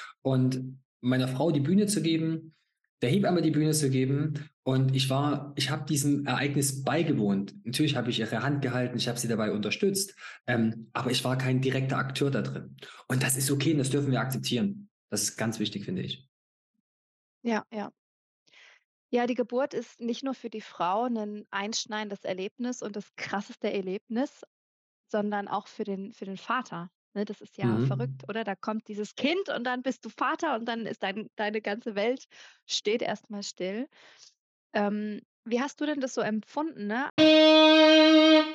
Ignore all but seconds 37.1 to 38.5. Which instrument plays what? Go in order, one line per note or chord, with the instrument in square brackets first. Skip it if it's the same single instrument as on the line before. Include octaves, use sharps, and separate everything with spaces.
[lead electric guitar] D#4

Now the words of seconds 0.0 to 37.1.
und meiner Frau die Bühne zu geben, der Hebamme die Bühne zu geben. Und ich war, ich habe diesem Ereignis beigewohnt. Natürlich habe ich ihre Hand gehalten, ich habe sie dabei unterstützt, ähm, aber ich war kein direkter Akteur da drin. Und das ist okay, das dürfen wir akzeptieren. Das ist ganz wichtig, finde ich. Ja, ja. Ja, die Geburt ist nicht nur für die Frau ein einschneidendes Erlebnis und das krasseste Erlebnis, sondern auch für den, für den Vater. Ne, das ist ja mhm. verrückt, oder? Da kommt dieses Kind und dann bist du Vater und dann ist dein, deine ganze Welt steht erstmal still. Ähm, wie hast du denn das so empfunden, ne?